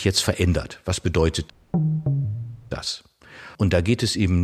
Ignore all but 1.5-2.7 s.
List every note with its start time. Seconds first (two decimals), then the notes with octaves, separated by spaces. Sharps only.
1.74 F3
1.78 D#3
2.06 C#3
2.25 G#2
2.35 A#2